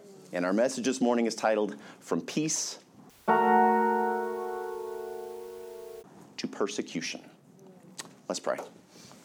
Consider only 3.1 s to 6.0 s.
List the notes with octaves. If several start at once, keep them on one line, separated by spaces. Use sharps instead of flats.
A3 F#4 A#4 A#5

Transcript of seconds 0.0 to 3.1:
And our message this morning is titled From Peace